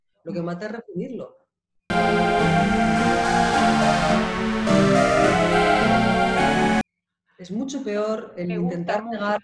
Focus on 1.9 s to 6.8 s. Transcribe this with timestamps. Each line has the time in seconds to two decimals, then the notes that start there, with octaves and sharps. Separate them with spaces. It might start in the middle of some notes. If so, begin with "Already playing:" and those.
Already playing: A2 F3 G#3 F5 G5
2.39 G2 E3 A3 F5 G5
2.96 G#2 F3 A#3 F5 G5
3.24 F#5 G#5
3.53 F2 D3 F3 A3 F5 G5
3.81 D#5 F5
4.10 A2 F#3 A3
4.67 C3 D#3 G3 D5 E5
4.95 D#5 F5
5.23 G#2 F3 G#3 E5 F#5
5.52 F5 G5
5.81 B2 F#3 A3
6.37 F2 D3 F#3 A3 F#5 G#5